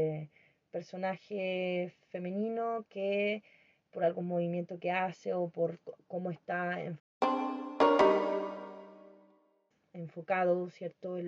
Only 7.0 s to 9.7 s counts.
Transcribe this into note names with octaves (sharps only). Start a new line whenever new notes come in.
C4 D4
D4 A#4 C#5
G3 D#4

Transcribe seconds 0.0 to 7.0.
personaje femenino que por algún movimiento que hace o por cómo está